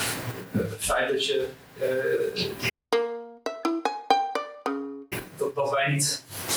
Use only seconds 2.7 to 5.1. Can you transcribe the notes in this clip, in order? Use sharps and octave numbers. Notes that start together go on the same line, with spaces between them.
A#3
E5
E4
G#5
G5
D5
C#3